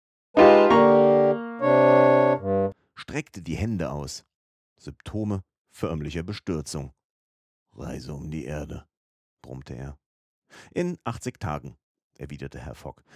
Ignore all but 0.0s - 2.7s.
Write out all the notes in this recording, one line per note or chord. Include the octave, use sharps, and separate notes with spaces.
G#3 D#4 F4 G4 B4 A5
D3 A#3 G4 A#5 C#6
C3 D4 C#5
G2